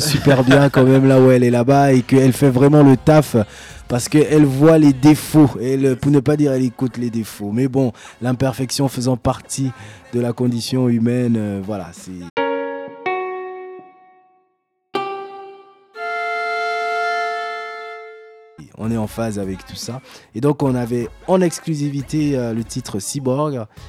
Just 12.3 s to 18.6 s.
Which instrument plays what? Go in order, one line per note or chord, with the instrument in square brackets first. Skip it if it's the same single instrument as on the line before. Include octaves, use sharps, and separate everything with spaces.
[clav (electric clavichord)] C#4 A#4
F#4
[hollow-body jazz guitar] G4
[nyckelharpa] A4 F5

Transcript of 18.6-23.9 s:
on est en phase avec tout ça. Et donc on avait en exclusivité euh, le titre Cyborg.